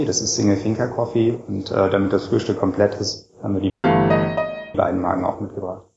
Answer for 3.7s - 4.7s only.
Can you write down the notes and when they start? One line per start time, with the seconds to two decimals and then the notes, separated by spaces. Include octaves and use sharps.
3.84 G1 G2 E3 A3 F5
4.10 D#5
4.37 D#5